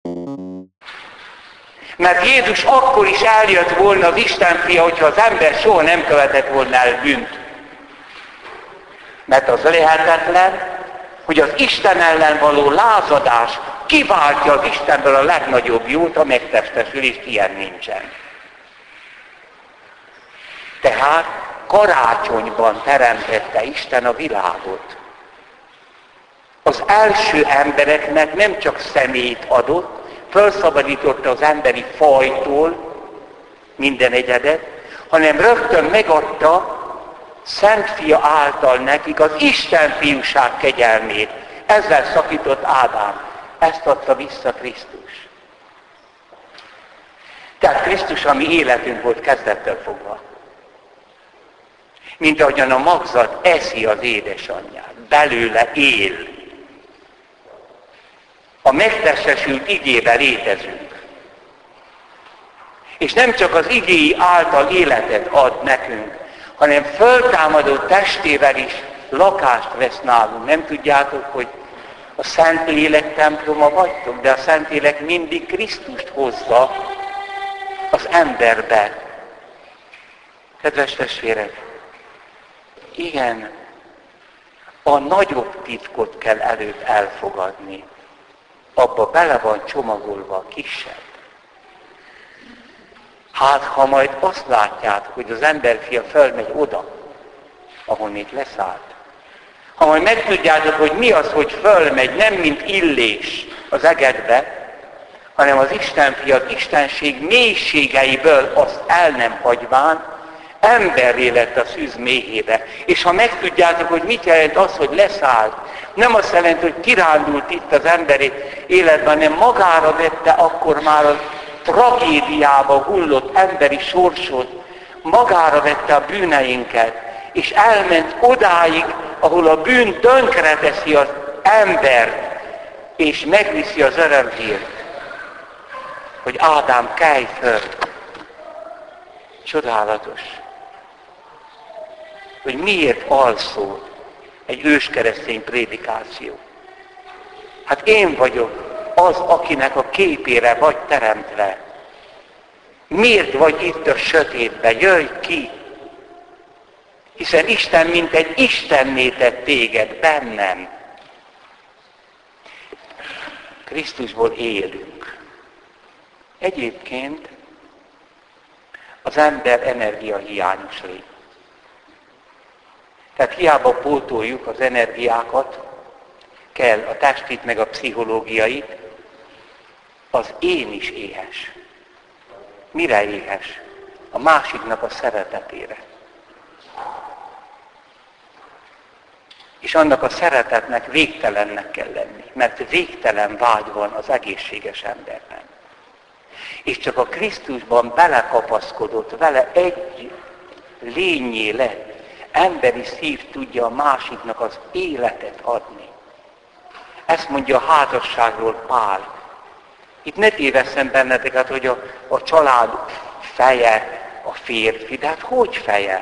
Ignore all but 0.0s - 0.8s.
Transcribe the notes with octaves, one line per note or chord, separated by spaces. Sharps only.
F2
F2
C#3
F#2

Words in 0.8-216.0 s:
Mert Jézus akkor is eljött volna az Isten fia, hogyha az ember soha nem követett volna el bűnt. Mert az lehetetlen, hogy az Isten ellen való lázadás kiváltja az Istenből a legnagyobb jót, a megtestesülést, ilyen nincsen. Tehát karácsonyban teremtette Isten a világot. Az első embereknek nem csak szemét adott, felszabadította az emberi fajtól minden egyedet, hanem rögtön megadta Szent Fia által nekik az Isten fiúság kegyelmét. Ezzel szakított Ádám. Ezt adta vissza Krisztus. Tehát Krisztus, ami életünk volt kezdettől fogva. Mint ahogyan a magzat eszi az édesanyját, belőle él. A megtestesült igébe létezünk. És nem csak az igéi által életet ad nekünk, hanem föltámadó testével is lakást vesz nálunk. Nem tudjátok, hogy a Szentlélek temploma vagytok, de a Szentlélek mindig Krisztust hozza az emberbe. Kedves testvérek, igen, a nagyobb titkot kell előbb elfogadni. Abba bele van csomagolva a kisebb. Hát, ha majd azt látjátok, hogy az emberfia fölmegy oda, ahonnét leszállt, ha majd megtudjátok, hogy mi az, hogy fölmegy, nem mint illés az egedbe, hanem az Isten fiat Istenség mélységeiből azt el nem hagyván, emberré lett a szűz méhébe. És ha megtudjátok, hogy mit jelent az, hogy leszállt, nem azt jelenti, hogy kirándult itt az emberi életben, hanem magára vette akkor már a tragédiába hullott emberi sorsot, magára vette a bűneinket, és elment odáig, ahol a bűn tönkreteszi az embert, és megviszi az örömhírt, hogy Ádám kelj föl. Csodálatos. Hogy miért alszol egy őskeresztény prédikáció. Hát én vagyok az, akinek a képére vagy teremtve. Miért vagy itt a sötétben? Jöjj ki! Hiszen Isten, mint egy Istenné tett téged bennem. Krisztusból élünk. Egyébként az ember energiahiányos lény. Tehát hiába pótoljuk az energiákat, kell a testit meg a pszichológiait, az én is éhes. Mire éhes? A másiknak a szeretetére. És annak a szeretetnek végtelennek kell lenni, mert végtelen vágy van az egészséges emberben. És csak a Krisztusban belekapaszkodott, vele egy lényé lett, emberi szív tudja a másiknak az életet adni. Ezt mondja a házasságról Pál. Itt ne tévesszem benneteket, hogy a, a család feje a férfi. De hát hogy feje?